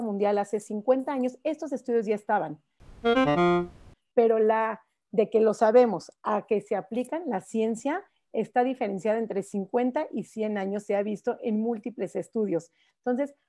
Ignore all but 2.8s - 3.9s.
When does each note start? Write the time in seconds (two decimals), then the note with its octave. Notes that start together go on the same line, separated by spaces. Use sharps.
3.05 A#3
3.15 C4
3.26 D3
3.36 F3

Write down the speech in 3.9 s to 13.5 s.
pero la de que lo sabemos a que se aplican, la ciencia está diferenciada entre 50 y 100 años, se ha visto en múltiples estudios. Entonces,